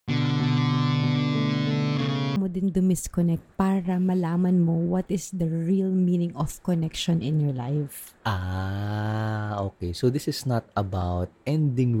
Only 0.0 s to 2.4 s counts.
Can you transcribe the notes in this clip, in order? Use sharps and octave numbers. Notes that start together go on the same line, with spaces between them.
B2 D3
B2
B2
B2
A3
A3
C#3 A3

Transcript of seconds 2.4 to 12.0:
mo din dumisconnect para malaman mo what is the real meaning of connection in your life. Ah, okay. So, this is not about ending